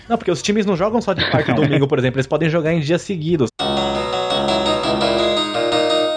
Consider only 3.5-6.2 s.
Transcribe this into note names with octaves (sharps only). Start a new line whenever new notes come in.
C#2 F#4
F#3
B2
F#3
C#2 F#4
F#3 E4
B2 D#4
C#2 E4
A#2 E4
G#3
D#4
A#2
A#2 D#4
D#4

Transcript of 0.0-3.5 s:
Não, porque os times não jogam só de quarta e domingo, por exemplo. Eles podem jogar em dias seguidos.